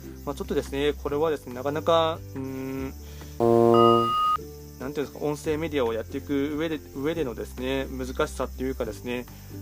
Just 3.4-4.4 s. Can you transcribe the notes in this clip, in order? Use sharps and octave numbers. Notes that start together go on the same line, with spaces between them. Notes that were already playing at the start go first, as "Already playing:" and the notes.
Already playing: A#2
D#6